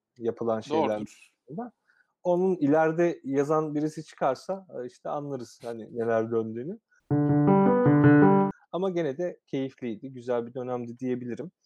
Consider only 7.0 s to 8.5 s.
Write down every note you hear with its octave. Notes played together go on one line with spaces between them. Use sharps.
D3
D3
G3
B3
D3
D3
G3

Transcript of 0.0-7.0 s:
yapılan şeyler. Doğrudur. Onun ileride yazan birisi çıkarsa işte anlarız hani neler döndüğünü.